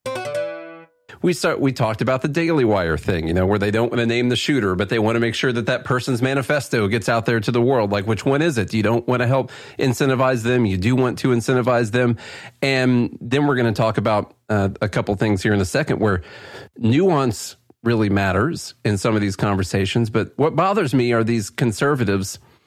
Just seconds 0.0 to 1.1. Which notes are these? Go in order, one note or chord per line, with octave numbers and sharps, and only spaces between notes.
C4
F#4
D3
E3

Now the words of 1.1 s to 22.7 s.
We start we talked about the Daily Wire thing, you know, where they don't want to name the shooter, but they want to make sure that that person's manifesto gets out there to the world. Like which one is it? You don't want to help incentivize them, you do want to incentivize them. And then we're going to talk about uh, a couple things here in a second where nuance really matters in some of these conversations. But what bothers me are these conservatives